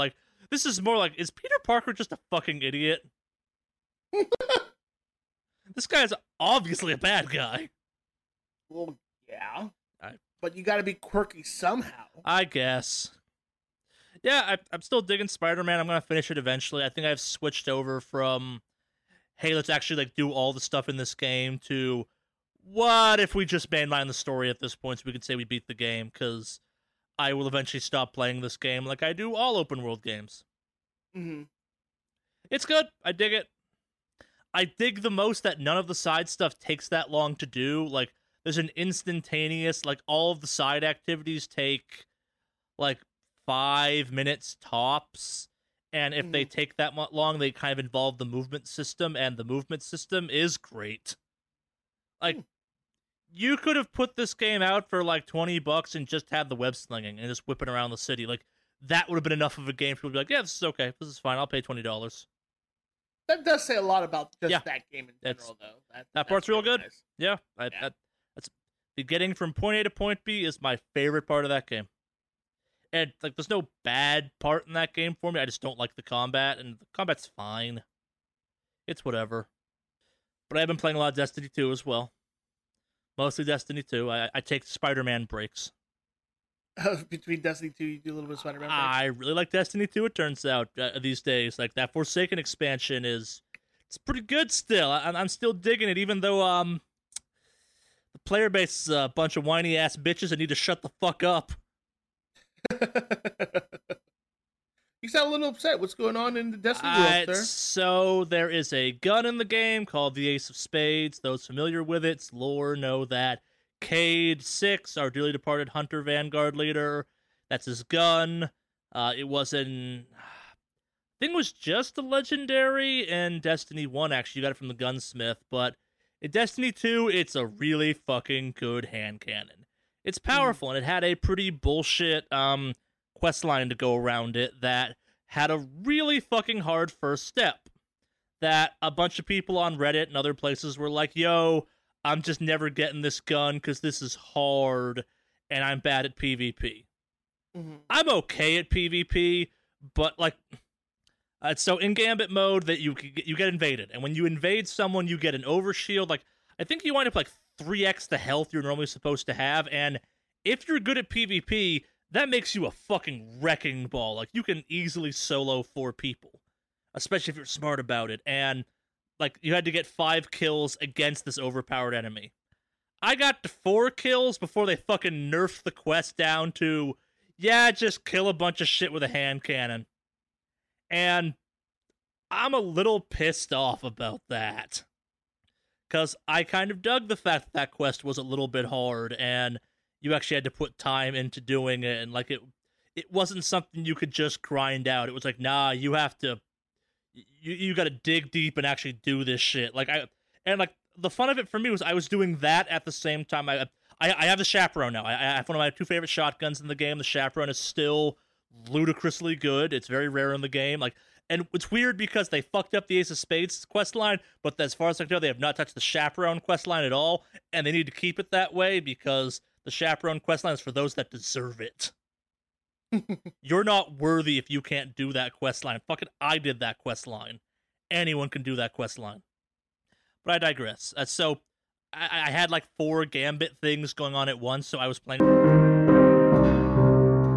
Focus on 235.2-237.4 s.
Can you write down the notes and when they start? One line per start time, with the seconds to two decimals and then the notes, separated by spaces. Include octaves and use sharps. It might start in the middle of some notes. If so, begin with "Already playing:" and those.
Already playing: D#3 G3 C4 D#4 C5
235.44 D#3
235.87 G3 C4 D#4 C5
236.32 C2
236.75 C3 G3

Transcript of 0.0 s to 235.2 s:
Like this is more like is Peter Parker just a fucking idiot? this guy's obviously a bad guy. Well, yeah. I- But you got to be quirky somehow. I guess. Yeah, I, I'm still digging Spider-Man. I'm gonna finish it eventually. I think I've switched over from, hey, let's actually like do all the stuff in this game to, what if we just mainline the story at this point so we can say we beat the game? Because I will eventually stop playing this game like I do all open world games. hmm It's good. I dig it. I dig the most that none of the side stuff takes that long to do. Like there's an instantaneous like all of the side activities take like 5 minutes tops. And if they take that long, they kind of involve the movement system and the movement system is great. Like Hmm. You could have put this game out for like 20 bucks and just had the web slinging and just whipping around the city. Like that would have been enough of a game for people to be like, yeah, this is okay. This is fine. I'll pay $20. That does say a lot about just Yeah. that game in That's- general, though. That, that part's real good. nice. Yeah, I, Yeah. That, that's the getting from point A to point B is my favorite part of that game. And like, there's no bad part in that game for me. I just don't like the combat, and the combat's fine. It's whatever. But I've been playing a lot of Destiny 2 as well. Mostly Destiny 2. I, I take Spider-Man breaks. Between Destiny 2, you do a little bit of Spider-Man. I really like Destiny 2. It turns out uh, these days, like that Forsaken expansion is, it's pretty good still. I, I'm still digging it, even though um, the player base is a bunch of whiny ass bitches that need to shut the fuck up. you sound a little upset. What's going on in the Destiny world, Uh, sir? so there is a gun in the game called the Ace of Spades. Those familiar with its lore know that Cayde Six, our dearly departed Hunter Vanguard leader, that's his gun. Uh, it was think it was just a legendary in Destiny One. Actually, you got it from the gunsmith, but in Destiny Two, it's a really fucking good hand cannon. It's powerful and it had a pretty bullshit um quest line to go around it that had a really fucking hard first step. That a bunch of people on Reddit and other places were like, yo, I'm just never getting this gun because this is hard and I'm bad at PvP. hmm I'm okay at PvP, but like, uh, so in Gambit mode that you you get invaded, and when you invade someone, you get an overshield. Like, I think you wind up like three x the health you're normally supposed to have, and if you're good at PvP, that makes you a fucking wrecking ball. Like, you can easily solo four people, especially if you're smart about it. And like, you had to get five kills against this overpowered enemy. I got to four kills before they fucking nerfed the quest down to yeah, just kill a bunch of shit with a hand cannon. And I'm a little pissed off about that. Because I kind of dug the fact that that quest was a little bit hard and you actually had to put time into doing it. And like it, it wasn't something you could just grind out. It was like, nah, you have to, you, you got to dig deep and actually do this shit. Like, I, and like the fun of it for me was I was doing that at the same time. I, I, I have the chaperone now. I, I have one of my two favorite shotguns in the game. The chaperone is still ludicrously good. It's very rare in the game. Like, and it's weird because they fucked up the Ace of Spades quest line, but as far as I know, they have not touched the chaperone quest line at all, and they need to keep it that way because the chaperone quest line is for those that deserve it. You're not worthy if you can't do that quest line. Fucking, I did that quest line. Anyone can do that quest line. But I digress. Uh, so I, I had like four Gambit things going on at once, so I was playing